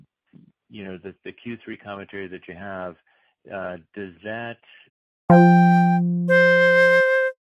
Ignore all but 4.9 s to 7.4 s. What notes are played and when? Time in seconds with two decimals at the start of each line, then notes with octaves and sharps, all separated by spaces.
5.30 F3 G5
6.28 C5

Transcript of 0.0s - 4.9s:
you know, the Q3 commentary that you have, uh, does that,